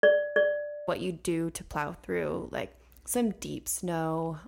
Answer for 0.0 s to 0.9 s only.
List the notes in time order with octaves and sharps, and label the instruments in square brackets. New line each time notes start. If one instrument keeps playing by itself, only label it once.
[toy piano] D5
D5